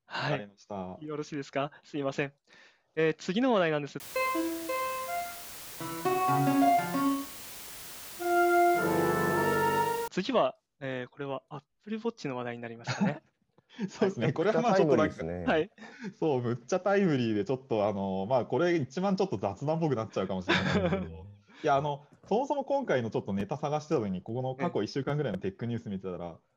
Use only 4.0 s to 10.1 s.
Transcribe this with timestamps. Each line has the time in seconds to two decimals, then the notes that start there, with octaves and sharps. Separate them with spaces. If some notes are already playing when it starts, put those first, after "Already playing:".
4.16 C5
4.35 E4
4.69 C5
5.08 F5
5.80 E3
6.05 F#4
6.28 C#3
6.47 C#4
6.62 F5
6.78 F3
6.94 C#4
8.21 F4 F5
8.77 G1 E2 E3 F3 A4
9.34 A#4 A#5